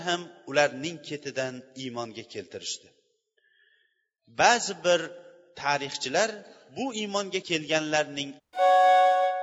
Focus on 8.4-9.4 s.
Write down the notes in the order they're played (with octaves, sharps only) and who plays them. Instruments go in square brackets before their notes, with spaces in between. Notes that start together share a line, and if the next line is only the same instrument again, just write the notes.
[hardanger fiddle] C#5 F#5